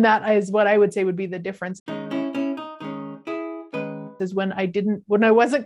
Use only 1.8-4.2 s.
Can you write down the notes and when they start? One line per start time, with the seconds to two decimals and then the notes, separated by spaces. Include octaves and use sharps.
1.88 D#3 G#3 C#4 D#4
2.11 C#4 E4
2.35 C#4 E4
2.57 D#4
2.80 D#3 G#3 C#4 D#4
3.27 E4 G#4
3.73 D#3 G#3 C#4 B4 D#5